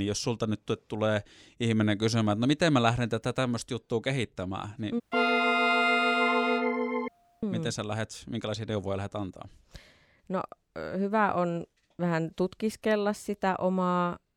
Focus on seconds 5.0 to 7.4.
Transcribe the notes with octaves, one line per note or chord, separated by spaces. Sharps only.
B3 A4 F5 C6 D#6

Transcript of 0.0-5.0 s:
niin jos sulta nyt tulee ihminen kysymään, että no miten mä lähden tätä tämmöistä juttua kehittämään, niin mm.